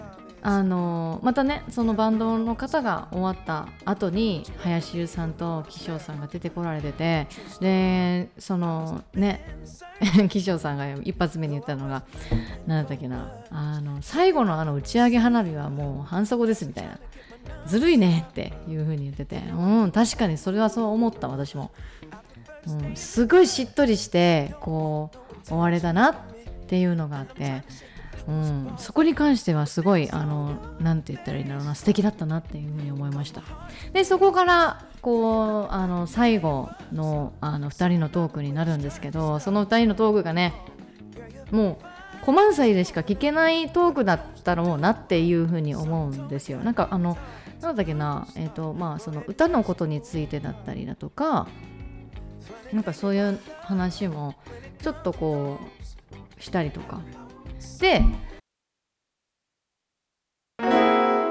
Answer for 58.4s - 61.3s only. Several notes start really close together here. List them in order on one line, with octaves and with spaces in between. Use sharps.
A#3 F#4 C4 E4 G#4